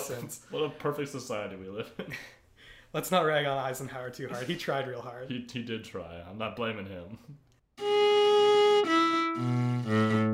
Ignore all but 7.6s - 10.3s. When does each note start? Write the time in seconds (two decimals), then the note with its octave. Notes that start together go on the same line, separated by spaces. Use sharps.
7.83 G#4
8.87 E4
9.37 B2
9.88 A2